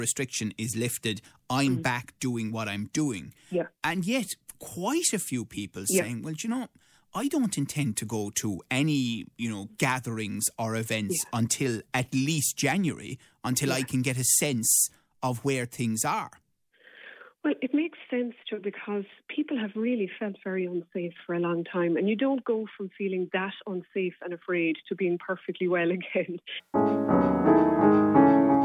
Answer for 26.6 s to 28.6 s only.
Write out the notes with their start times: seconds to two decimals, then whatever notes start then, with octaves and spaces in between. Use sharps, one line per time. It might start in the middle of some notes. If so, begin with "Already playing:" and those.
26.74 A2 G#3 C#4
27.08 D#2 C#3 F#3 B3
27.44 D#3 A3 E4 G#4
27.79 G#2 D#3 G#3
28.14 C#3 E3 A3 C#4
28.49 C#3